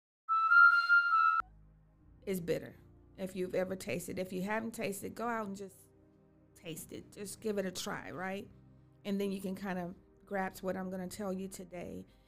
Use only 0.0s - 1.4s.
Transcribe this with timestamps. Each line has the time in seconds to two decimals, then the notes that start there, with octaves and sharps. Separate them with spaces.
0.29 E6
0.50 F6
0.70 F6
1.11 E6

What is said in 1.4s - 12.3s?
is bitter. If you've ever tasted, if you haven't tasted, go out and just taste it. Just give it a try, right? And then you can kind of grasp what I'm going to tell you today.